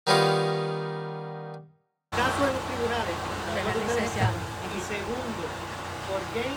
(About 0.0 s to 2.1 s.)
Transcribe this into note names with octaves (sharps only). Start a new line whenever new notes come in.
D#3 G3 B3 C#4 D#4 F4